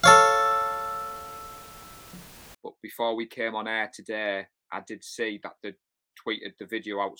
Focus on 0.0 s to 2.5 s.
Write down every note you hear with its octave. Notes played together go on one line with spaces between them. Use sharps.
A4 C#5 F5